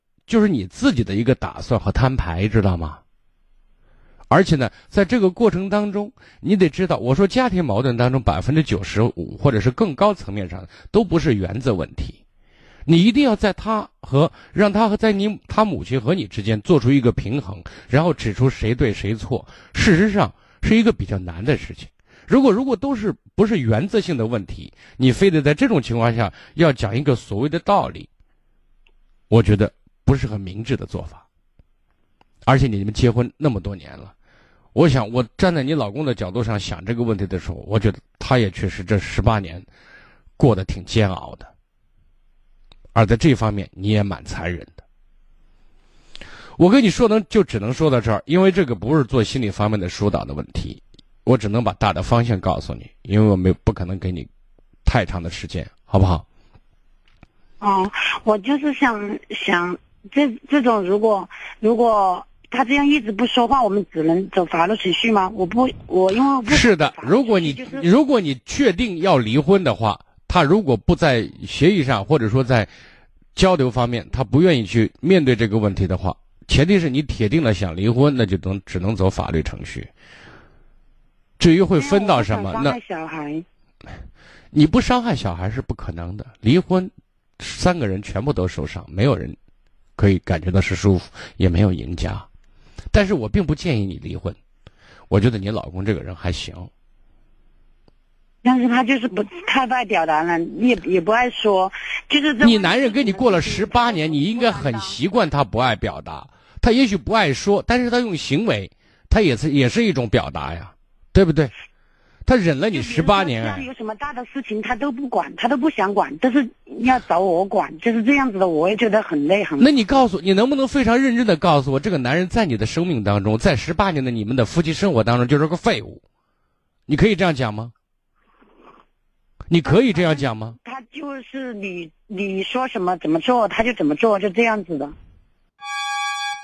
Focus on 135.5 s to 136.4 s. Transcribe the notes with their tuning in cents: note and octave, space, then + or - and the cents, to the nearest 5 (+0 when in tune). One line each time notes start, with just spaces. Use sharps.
G#5 -25 D6 -45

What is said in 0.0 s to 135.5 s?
就是你自己的一个打算和摊牌，知道吗？而且呢，在这个过程当中，你得知道，我说家庭矛盾当中百分之九十五或者是更高层面上都不是原则问题。你一定要在他和让他和在你他母亲和你之间做出一个平衡，然后指出谁对谁错。事实上是一个比较难的事情。如果如果都是不是原则性的问题，你非得在这种情况下要讲一个所谓的道理，我觉得不是很明智的做法。而且你们结婚那么多年了，我想我站在你老公的角度上想这个问题的时候，我觉得他也确实这十八年过得挺煎熬的。而在这方面你也蛮残忍的。我跟你说能就只能说到这儿，因为这个不是做心理方面的疏导的问题，我只能把大的方向告诉你，因为我没不可能给你太长的时间，好不好？哦，我就是想想这这种，如果如果他这样一直不说话，我们只能走法律程序吗？我不，我因为我不 是的，如果你就是如果你确定要离婚的话，他如果不在协议上或者说在交流方面，他不愿意去面对这个问题的话，前提是你铁定了想离婚，那就能只能走法律程序。至于会分到什么，那小孩，你不伤害小孩是不可能的。离婚，三个人全部都受伤，没有人可以感觉到是舒服，也没有赢家。但是我并不建议你离婚，我觉得你老公这个人还行。但是他就是不太不爱表达了，也也不爱说，就是你男人跟你过了十八年，你应该很习惯他不爱表达。他也许不爱说，但是他用行为，他也是也是一种表达呀，对不对？他忍了你十八年家里，有什么大的事情他都不管，他都不想管，但是要找我管，就是这样子的，我也觉得很累很累。那你告诉你能不能非常认真的告诉我，这个男人在你的生命当中，在十八年的你们的夫妻生活当中就是个废物？你可以这样讲吗？你可以这样讲吗？他就是你你说什么怎么做他就怎么做，就这样子的。